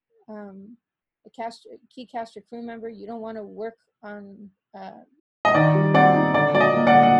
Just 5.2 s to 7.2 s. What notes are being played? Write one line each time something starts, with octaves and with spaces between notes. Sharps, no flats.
D#5
D#3 D5
G3
C4 D5 F#5
D#4
D3 D5
F#3 D5
D#5
A#3
D5 F#5
D3
F#5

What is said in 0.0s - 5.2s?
um, a cast, key cast or crew member, you don't want to work on a